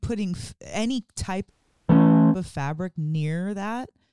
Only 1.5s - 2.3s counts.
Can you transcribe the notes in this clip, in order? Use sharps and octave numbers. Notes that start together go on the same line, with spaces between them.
E3 A3 C#4